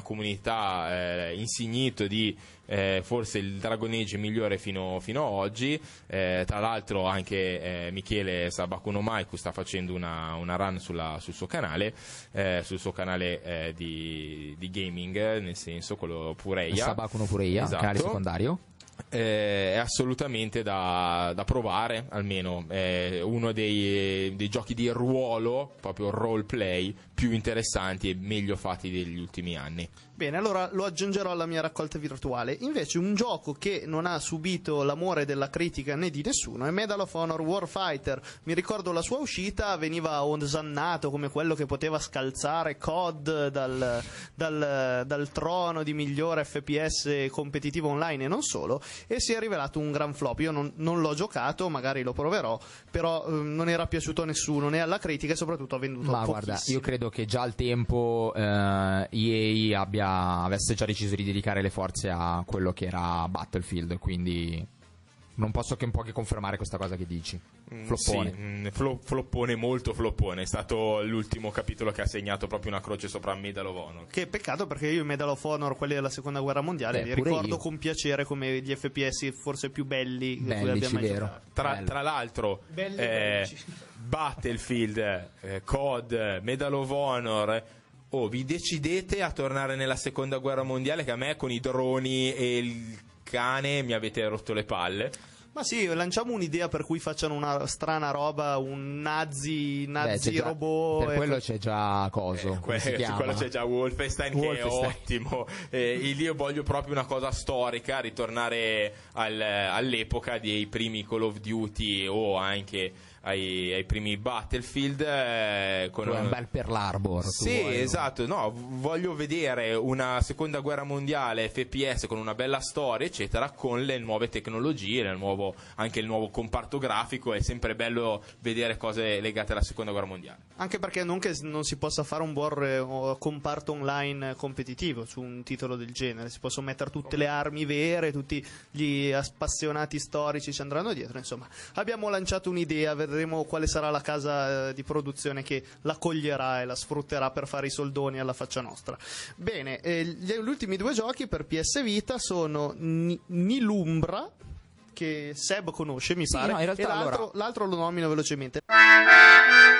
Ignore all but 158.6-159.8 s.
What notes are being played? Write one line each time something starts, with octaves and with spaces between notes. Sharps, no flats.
A3 E4 E5
B3 F4 A4 E5 F#5 G5
B3 A4 G5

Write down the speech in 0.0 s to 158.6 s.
comunità eh, insignito di eh, forse il Dragon Age migliore fino, fino ad oggi. eh, tra l'altro, anche eh, Michele Sabakuno Maiku sta facendo una, una run sulla- sul suo canale, sul suo canale di, di gaming, nel senso quello Pureia. Sabakuno Pureia, Esatto. canale secondario. Eh, è assolutamente da, da provare, almeno è uno dei, dei giochi di ruolo, proprio roleplay, più interessanti e meglio fatti degli ultimi anni. Bene, allora lo aggiungerò alla mia raccolta virtuale. Invece, un gioco che non ha subito l'amore della critica né di nessuno è Medal of Honor Warfighter. Mi ricordo la sua uscita, veniva osannato come quello che poteva scalzare COD dal, dal- dal trono di migliore FPS competitivo online e non solo, e si è rivelato un gran flop. Io non, non l'ho giocato, magari lo proverò, però eh, non era piaciuto a nessuno, né alla critica e soprattutto ha venduto Ma guarda, pochissimo. io credo che già al tempo eh, EA abbia, avesse già deciso di dedicare le forze a quello che era Battlefield, quindi non posso che un po' che confermare questa cosa che dici. Mm, Floppone. Sì, mm, flo- floppone, molto floppone. È stato l'ultimo capitolo che ha segnato proprio una croce sopra Medal of Honor. Che peccato perché io i Medal of Honor, quelli della seconda guerra mondiale, Beh, li ricordo io. con piacere come gli FPS forse più belli che cui Bellici, abbia mai vero. giocato. Tra, tra l'altro, Belli eh. Battlefield, eh, COD, Medal of Honor. Oh, vi decidete a tornare nella seconda guerra mondiale che a me con i droni e il cane mi avete rotto le palle. Ma sì, lanciamo un'idea per cui facciano una strana roba, un nazi, Beh, nazi c'è già- robot. per e quello c'è già coso. Eh, que- su quello c'è già Wolfenstein, che è Wolfenstein. ottimo. Eh, io voglio proprio una cosa storica, ritornare al- all'epoca dei primi Call of Duty o anche ai, ai primi Battlefield. eh, con un bel Pearl Harbor. tu Sì, vuoi, esatto, no, voglio vedere una seconda guerra mondiale FPS con una bella storia, eccetera, con le nuove tecnologie, il nuovo- anche il nuovo comparto grafico, è sempre bello vedere cose legate alla seconda guerra mondiale. Anche perché non che non si possa fare un buon re- o comparto online competitivo su un titolo del genere, si possono mettere tutte le armi vere, tutti gli appassionati storici ci andranno dietro, insomma, abbiamo lanciato un'idea, vedremo quale sarà la casa eh, di produzione che la coglierà e la sfrutterà per fare i soldoni alla faccia nostra. Bene, eh, gli, ultimi due giochi per PS Vita sono Ni- Nilumbra che Seb conosce, mi Sì, pare, no, in realtà e l'altro, allora- l'altro lo nomino velocemente,